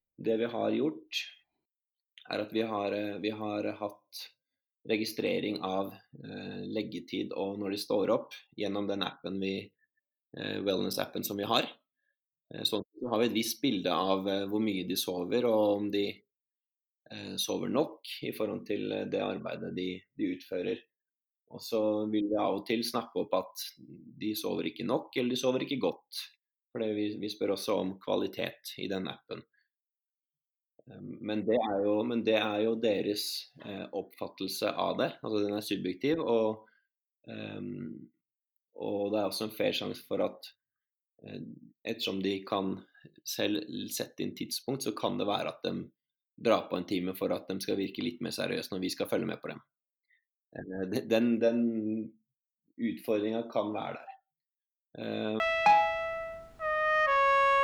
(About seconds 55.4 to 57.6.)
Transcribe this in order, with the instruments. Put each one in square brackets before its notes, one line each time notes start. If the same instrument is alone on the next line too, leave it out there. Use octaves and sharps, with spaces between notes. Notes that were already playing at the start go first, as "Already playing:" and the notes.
Already playing: [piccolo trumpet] E5
[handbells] G#5
[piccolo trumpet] D#5
C#5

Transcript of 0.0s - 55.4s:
Det vi har gjort, er at vi har, uh, vi har hatt registrering av leggetid og når de står opp, gjennom den appen vi Eh, wellness-appen som vi har. Sånn så har vi et visst bilde av eh, hvor mye de sover, og om de sover nok i forhold til det arbeidet de, de utfører. Og så vil vi av og til snakke opp at de sover ikke nok, eller de sover ikke godt. For vi, vi, spør også om kvalitet i den appen. Men det er jo, det er jo deres eh, oppfattelse av det. Altså den er subjektiv. Og um, Og det er også en fair sjanse for at eh, ettersom de kan selv sette inn tidspunkt, så kan det være at de drar på en time for at de skal virke litt mer seriøse når vi skal følge med på dem. Eh, den, den utfordringa kan være der. Eh,